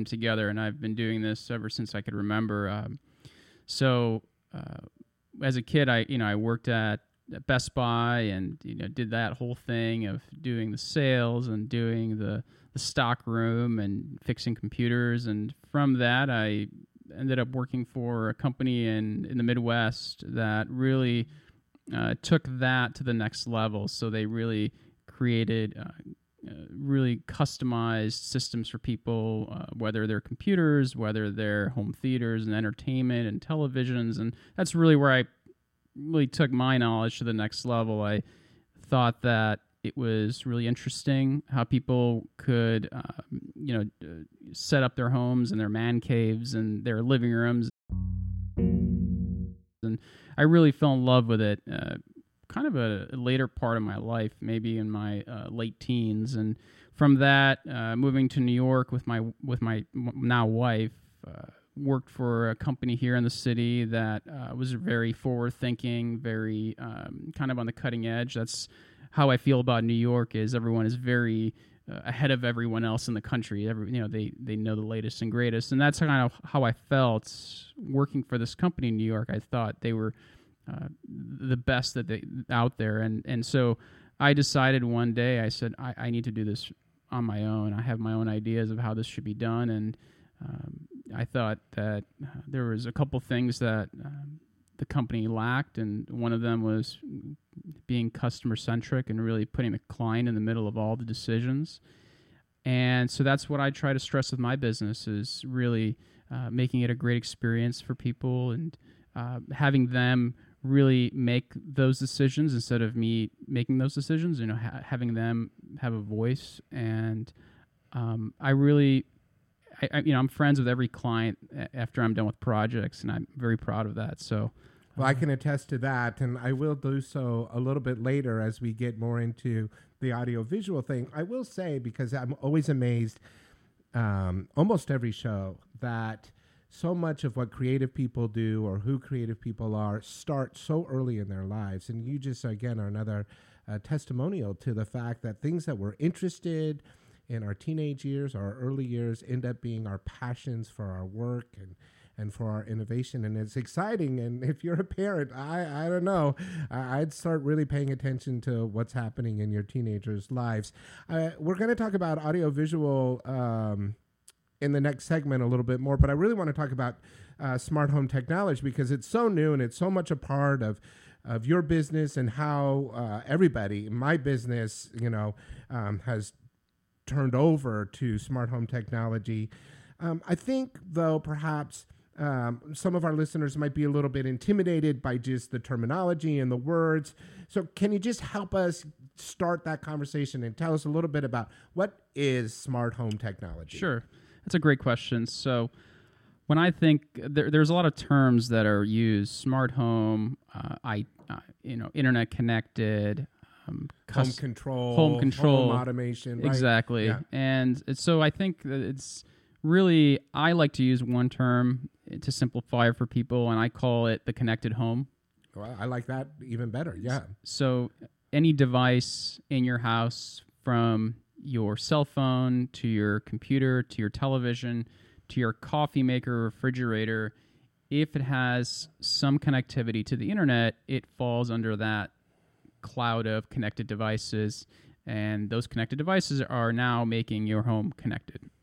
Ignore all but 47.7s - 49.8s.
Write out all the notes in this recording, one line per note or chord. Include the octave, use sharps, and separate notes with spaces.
A#1 F#2
B1 F2 B2 F3 F#3 A#3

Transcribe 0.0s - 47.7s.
together. And I've been doing this ever since I could remember. Um, so uh, as a kid, I you know I worked at at Best Buy and you know did that whole thing of doing the sales and doing the the stock room and fixing computers and from that I ended up working for a company in in the Midwest that really uh, took that to the next level so they really created uh, uh, really customized systems for people, uh, whether they're computers, whether they're home theaters and entertainment and televisions. And that's really where I really took my knowledge to the next level. I thought that it was really interesting how people could, uh, you know, set up their homes and their man caves and their living rooms.